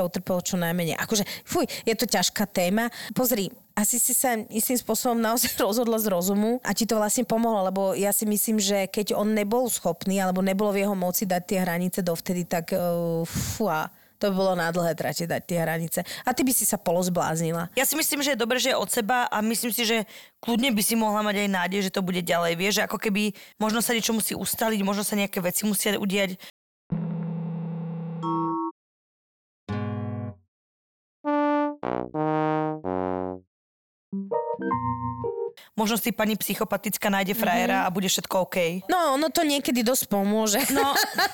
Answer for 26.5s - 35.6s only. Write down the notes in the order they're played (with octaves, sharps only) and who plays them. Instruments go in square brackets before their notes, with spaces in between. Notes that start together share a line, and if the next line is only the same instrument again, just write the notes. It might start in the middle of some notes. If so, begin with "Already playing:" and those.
[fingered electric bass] E3 G3 G#3
[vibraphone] E4 A#5 C#6
[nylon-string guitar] G#2 B2
[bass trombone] D4
B1
D#3
F#2
[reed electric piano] G3
A#4 B4 D5 D#5 A#5
G3 C4 E4 A#4 G6
F2 A#2 B3 A#5 C6
G4 G#4 A#4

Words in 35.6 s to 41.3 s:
možno si pani psychopatická nájde frajera mm-hmm. a bude všetko OK. No, ono to niekedy dosť pomôže. No,